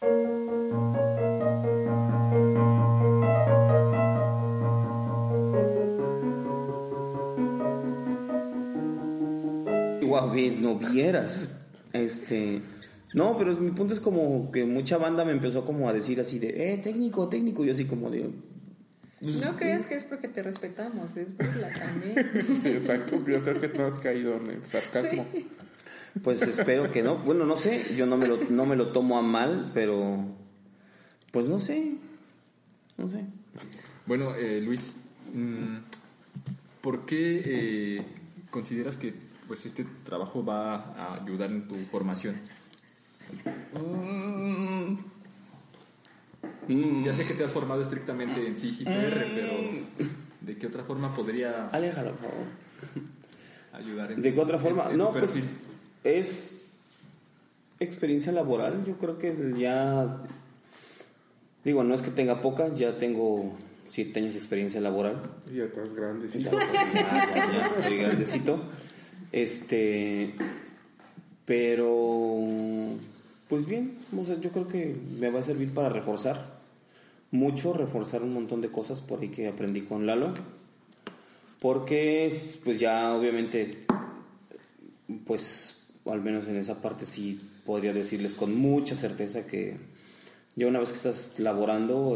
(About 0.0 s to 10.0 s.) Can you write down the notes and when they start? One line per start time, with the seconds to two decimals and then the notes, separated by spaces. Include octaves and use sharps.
0.02 A#3 C#5
0.25 A#3
0.48 A#3
0.71 A#2
0.94 A#2 C#5
1.17 A#3 E5
1.40 A#2 D#5
1.63 A#3
1.86 A#2
2.09 A#2
2.32 A#3
2.55 A#2
2.78 A#2
3.00 A#3
3.22 A#2 E5
3.35 D#5
3.47 A#2 C#5
3.69 A#3 D#5
3.93 A#2 E5
4.15 A#2 D#5
4.39 A#3
4.61 A#2
4.84 A#2
5.07 A#2
5.30 A#3
5.53 G#3 C#5
5.76 G#3
5.99 C#3
6.22 B3
6.45 C#3
6.68 C#3
6.91 C#3
7.14 C#3
7.37 B3
7.60 C#3 D#5
7.83 B3
8.06 B3
8.29 B3 D#5
8.52 B3
8.75 D#3
8.98 D#3
9.20 D#3
9.44 D#3
9.66 G#3 E5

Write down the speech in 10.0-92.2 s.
guau, bien, no vieras. Este... No, pero mi punto es como que mucha banda me empezó como a decir así de, eh, técnico, técnico, y yo así como de... No creas que es porque te respetamos, es burla también. Sí, exacto. Yo creo que no has caído en el sarcasmo. Pues espero que no. Bueno, no sé, yo no me lo, no me lo tomo a mal, pero... Pues no sé. No sé. Bueno, eh, Luis, mm, ¿por qué eh, consideras que pues este trabajo va a ayudar en tu formación? Ya sé que te has formado estrictamente en CIGIPR, pero ¿de qué otra forma podría Aléjalo, por favor. ayudar en ¿De qué otra forma? en- en no, pues es experiencia laboral. Yo creo que ya, digo, no es que tenga poca, ya tengo siete años de experiencia laboral. Y atrás grandes. y Ya, todo. ya, ya estoy grandecito. Este, pero, pues bien, o sea, yo creo que me va a servir para reforzar mucho, reforzar un montón de cosas por ahí que aprendí con Lalo. Porque, es, pues ya obviamente, pues al menos en esa parte sí podría decirles con mucha certeza que ya una vez que estás laborando